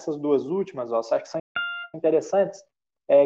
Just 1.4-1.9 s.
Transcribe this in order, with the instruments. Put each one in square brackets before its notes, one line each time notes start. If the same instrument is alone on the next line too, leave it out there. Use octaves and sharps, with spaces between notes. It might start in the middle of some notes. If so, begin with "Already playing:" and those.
[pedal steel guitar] F5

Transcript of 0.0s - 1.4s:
essas duas últimas, ó, acho que são